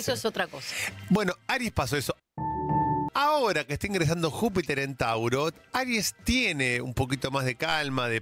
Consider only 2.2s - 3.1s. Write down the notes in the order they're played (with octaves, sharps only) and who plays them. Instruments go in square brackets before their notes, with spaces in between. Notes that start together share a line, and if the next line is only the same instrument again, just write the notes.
[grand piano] D#2 A5
D3 F#3
D#2 A5
D3 F#3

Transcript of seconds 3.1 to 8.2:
Ahora que está ingresando Júpiter en Tauro, Aries tiene un poquito más de calma, de